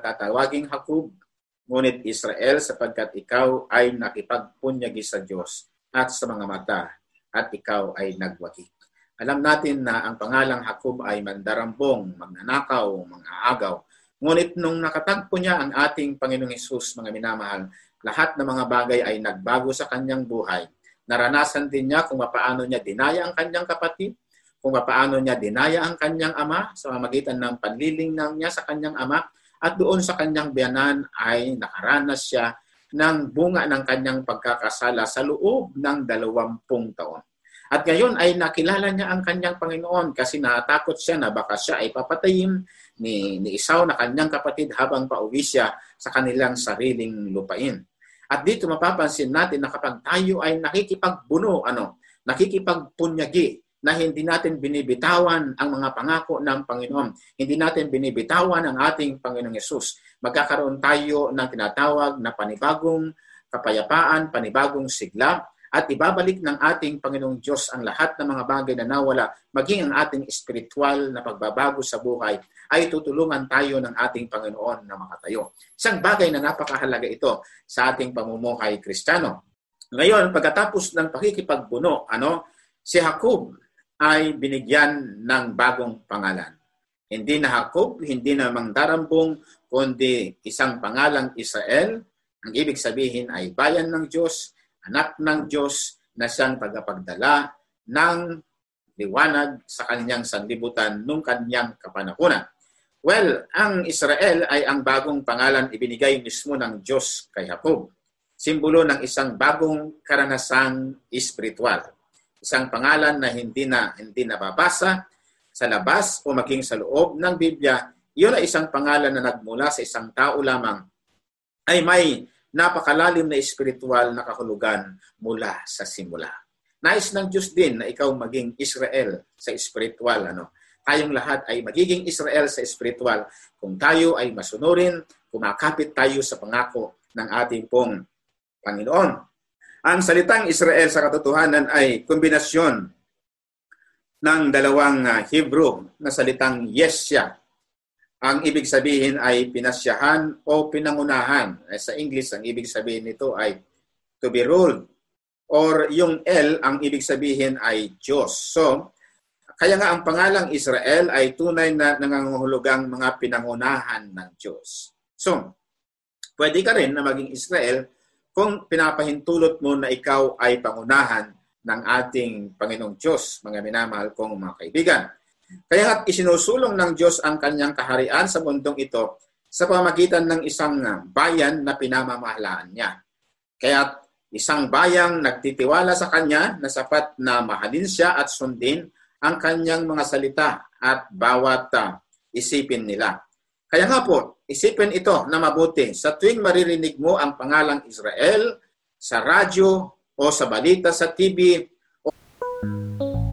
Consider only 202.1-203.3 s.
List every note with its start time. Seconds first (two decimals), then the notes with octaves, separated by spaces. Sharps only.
202.42 B4
202.63 G#2
203.00 C#4
203.14 A1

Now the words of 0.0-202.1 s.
tatawaging Hakub, ngunit Israel sapagkat ikaw ay nakipagpunyagi sa Diyos at sa mga mata at ikaw ay nagwagi. Alam natin na ang pangalang Hakub ay mandarambong, magnanakaw, mga Ngunit nung nakatagpo niya ang ating Panginoong Hesus, mga minamahal, lahat ng mga bagay ay nagbago sa kanyang buhay. Naranasan din niya kung paano niya dinaya ang kanyang kapatid, kung paano niya dinaya ang kanyang ama sa magitan ng panlilingang niya sa kanyang ama at doon sa kanyang biyanan ay nakaranas siya ng bunga ng kanyang pagkakasala sa loob ng dalawampung taon. At ngayon ay nakilala niya ang kanyang Panginoon kasi natakot siya na baka siya ay papatayin ni, ni Isaw na kanyang kapatid habang pauwi siya sa kanilang sariling lupain. At dito mapapansin natin na kapag tayo ay nakikipagbuno, ano, nakikipagpunyagi na hindi natin binibitawan ang mga pangako ng Panginoon. Hindi natin binibitawan ang ating Panginoong Yesus. Magkakaroon tayo ng tinatawag na panibagong kapayapaan, panibagong sigla, at ibabalik ng ating Panginoong Diyos ang lahat ng mga bagay na nawala, maging ang ating espiritual na pagbabago sa buhay, ay tutulungan tayo ng ating Panginoon na makatayo. Isang bagay na napakahalaga ito sa ating pamumuhay kristyano. Ngayon, pagkatapos ng pakikipagbuno, ano, si Jacob ay binigyan ng bagong pangalan. Hindi na Jacob, hindi na Mangdarambong, kundi isang pangalang Israel. Ang ibig sabihin ay bayan ng Diyos, anak ng Diyos na siyang tagapagdala ng liwanag sa kanyang sanlibutan nung kanyang kapanahunan. Well, ang Israel ay ang bagong pangalan ibinigay mismo ng Diyos kay Jacob. Simbolo ng isang bagong karanasang espiritual. Isang pangalan na hindi na hindi nababasa sa labas o maging sa loob ng Biblia, iyon ay isang pangalan na nagmula sa isang tao lamang ay may napakalalim na espiritual na kahulugan mula sa simula. Nais ng Diyos din na ikaw maging Israel sa espiritual. Ano? Tayong lahat ay magiging Israel sa espiritual kung tayo ay masunurin, kumakapit tayo sa pangako ng ating pong Panginoon. Ang salitang Israel sa katotohanan ay kombinasyon ng dalawang uh, Hebrew na salitang Yesya. Ang ibig sabihin ay pinasyahan o pinangunahan. Eh, sa English, ang ibig sabihin nito ay to be ruled. Or yung L, ang ibig sabihin ay Diyos. So, Kaya nga ang pangalang Israel ay tunay na nangangahulugang mga pinangunahan ng Diyos. So, pwede ka rin na maging Israel kung pinapahintulot mo na ikaw ay pangunahan ng ating Panginoong Diyos, mga minamahal kong mga kaibigan. Kaya nga isinusulong ng Diyos ang kanyang kaharian sa mundong ito sa pamagitan ng isang bayan na pinamamahalaan niya. Kaya isang bayang nagtitiwala sa kanya na sapat na mahalin siya at sundin ang kanyang mga salita at bawat uh, isipin nila. Kaya nga po, isipin ito na mabuti. Sa tuwing maririnig mo ang pangalang Israel sa radyo o sa balita sa TV o